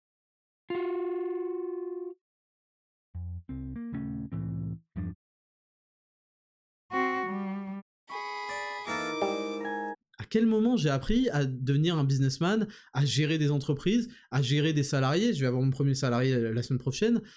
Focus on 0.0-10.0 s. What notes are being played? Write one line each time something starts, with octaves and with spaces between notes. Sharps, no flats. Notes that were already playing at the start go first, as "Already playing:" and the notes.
F4 F#4
F2
C2 C4
A#3
D#1 C#3 A3 C#4
C2 A2 E3 C4
E2 G2 F3 D4
C4 F#4
G3
G#4 B5 C#6
D5
E3 A#3 D#4 E4 A4 A#4 D6
G#2 G3
G#5 A#5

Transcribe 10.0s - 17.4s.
À quel moment j'ai appris à devenir un businessman, à gérer des entreprises, à gérer des salariés? Je vais avoir mon premier salarié la semaine prochaine,